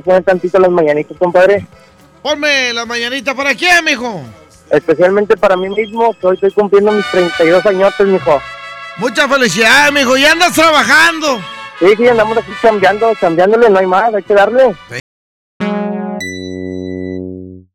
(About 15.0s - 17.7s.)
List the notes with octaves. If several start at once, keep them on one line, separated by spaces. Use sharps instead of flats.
F#3 G#3
F#2 B6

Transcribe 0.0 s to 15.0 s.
poner tantito las mañanitas, compadre. Ponme la mañanita para quién, mijo. Especialmente para mí mismo, que hoy estoy cumpliendo mis 32 añotes, mijo. Muchas felicidades, mijo. Ya andas trabajando. Sí, sí, andamos aquí cambiando, cambiándole, no hay más, hay que darle. Sí,